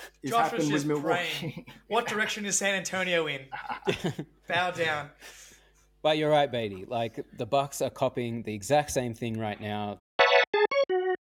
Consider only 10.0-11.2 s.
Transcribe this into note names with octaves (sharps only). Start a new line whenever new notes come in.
B4 C#5 E5 F#5 A5
G#4 A5
C#5 C#6
F#4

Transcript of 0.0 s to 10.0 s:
is Josh was happened with Milwaukee. What direction is San Antonio in? Bow down. But you're right, Beatty. Like the Bucks are copying the exact same thing right now.